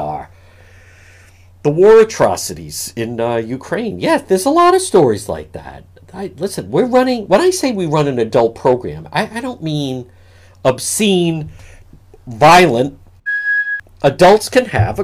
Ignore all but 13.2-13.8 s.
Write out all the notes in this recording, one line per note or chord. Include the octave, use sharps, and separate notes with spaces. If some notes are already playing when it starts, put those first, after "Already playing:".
G#6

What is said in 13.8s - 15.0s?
Adults can have a